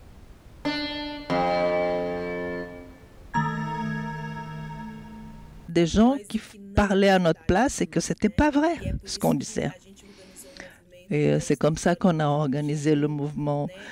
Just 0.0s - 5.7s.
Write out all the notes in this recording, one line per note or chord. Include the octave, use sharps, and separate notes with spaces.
D4
F2
D#3 A3 A#5 G#6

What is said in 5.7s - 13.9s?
des gens qui parlaient à notre place et que c'était pas vrai ce qu'on disait. Et c'est comme ça qu'on a organisé le mouvement